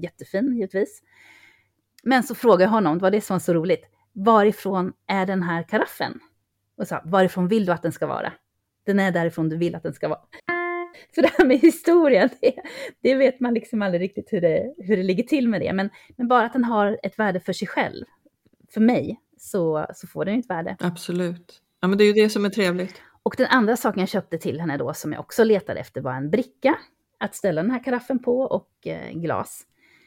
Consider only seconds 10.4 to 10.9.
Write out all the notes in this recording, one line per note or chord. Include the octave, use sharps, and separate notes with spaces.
F4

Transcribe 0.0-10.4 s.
jättefin givetvis. Men så frågade jag honom, det var det som var så roligt, varifrån är den här karaffen? Och sa, varifrån vill du att den ska vara? Den är därifrån du vill att den ska vara.